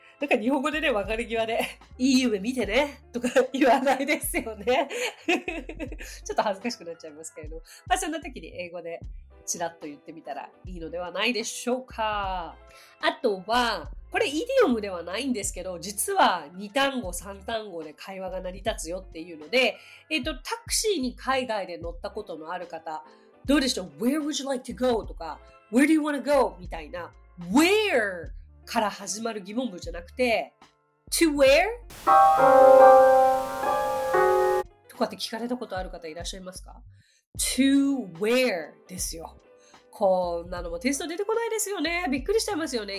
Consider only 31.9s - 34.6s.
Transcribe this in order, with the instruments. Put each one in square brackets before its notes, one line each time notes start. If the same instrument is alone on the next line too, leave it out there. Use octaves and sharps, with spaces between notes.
[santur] D#5 E5 G5 C#6
C4 C#4 A#4 C5
G#4 A5
A#4 G5 D6
D5 G#5
F#4 G#4 F#5